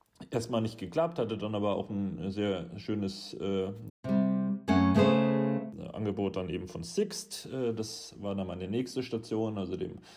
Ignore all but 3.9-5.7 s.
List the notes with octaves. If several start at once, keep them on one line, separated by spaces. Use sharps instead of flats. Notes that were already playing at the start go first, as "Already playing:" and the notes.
C3 G3
F#2 F#3 A3 C#4 F#5
C#3 A3 B3 G#4 C5